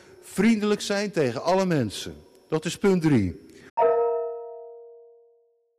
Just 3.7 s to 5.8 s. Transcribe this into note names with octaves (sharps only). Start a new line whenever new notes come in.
A#4 E5 F5 A#5